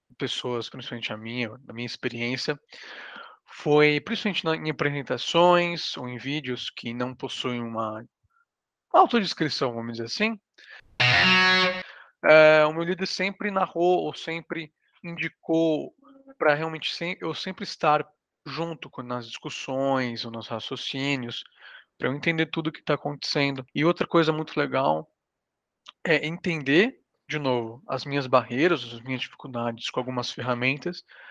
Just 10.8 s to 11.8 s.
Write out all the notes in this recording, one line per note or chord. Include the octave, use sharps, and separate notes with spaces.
B2
F2
F#3